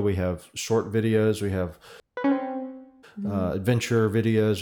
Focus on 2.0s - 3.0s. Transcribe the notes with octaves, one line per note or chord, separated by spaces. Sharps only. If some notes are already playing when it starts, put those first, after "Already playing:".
B4
C#4
C4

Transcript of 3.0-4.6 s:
uh, adventure videos.